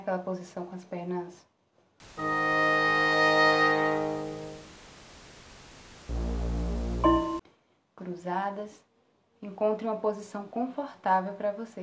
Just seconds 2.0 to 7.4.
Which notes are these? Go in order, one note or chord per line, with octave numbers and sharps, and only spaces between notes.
G#2 D#3 D#5
A#1
E4 D#5 C6